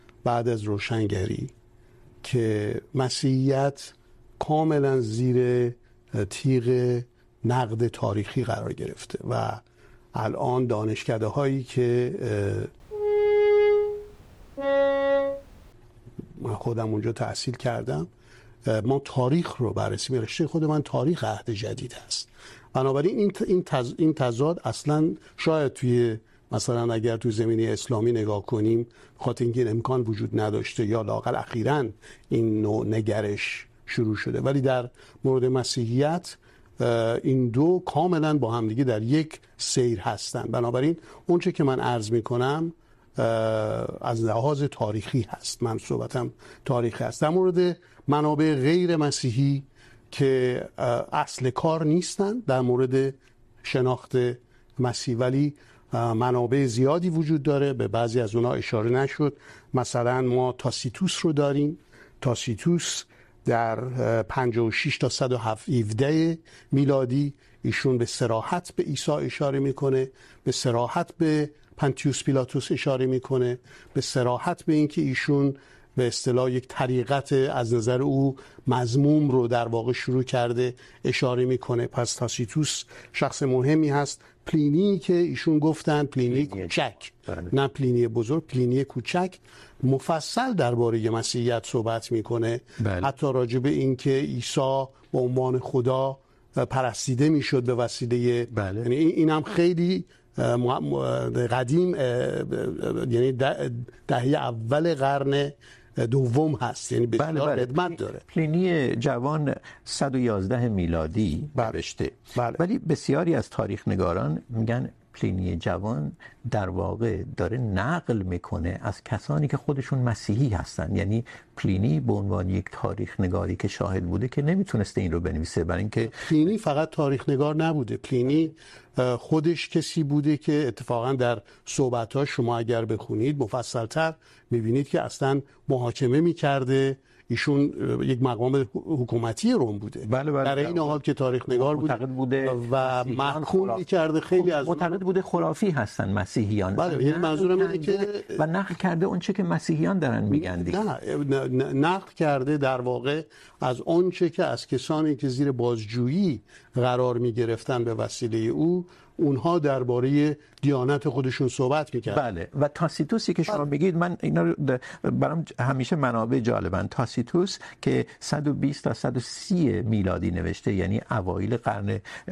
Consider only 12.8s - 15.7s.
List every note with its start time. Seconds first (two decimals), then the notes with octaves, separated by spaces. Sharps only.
12.93 G#4
14.58 C#4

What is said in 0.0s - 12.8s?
بعد از روشنگری. که مسیحیت کاملا زیر تیغ نقد تاریخی قرار گرفته و الان دانشکده هایی که